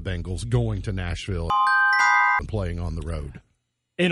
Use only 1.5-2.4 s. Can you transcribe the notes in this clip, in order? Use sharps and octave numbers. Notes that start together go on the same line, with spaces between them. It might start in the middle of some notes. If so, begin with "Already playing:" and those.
Already playing: G#5 C6 D#6
G6
B6
G#5 B5 D#6 F#6 C7
C7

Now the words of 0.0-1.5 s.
Bengals going to Nashville